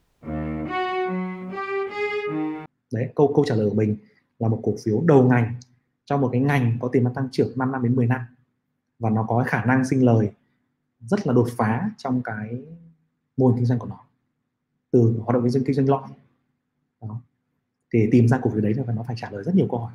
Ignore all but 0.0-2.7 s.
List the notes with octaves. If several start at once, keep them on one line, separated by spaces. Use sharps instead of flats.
D#2
F#4
F#3
G4
G#4
D#3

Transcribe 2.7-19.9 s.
Đấy, câu câu trả lời của mình là một cổ phiếu đầu ngành, trong một cái ngành có tiềm năng tăng trưởng 5 năm đến 10 năm. Và nó có khả năng sinh lời rất là đột phá trong cái mô hình kinh doanh của nó, từ hoạt động kinh doanh kinh doanh lõi. Đó. Thì tìm ra cổ phiếu đấy là nó phải trả lời rất nhiều câu hỏi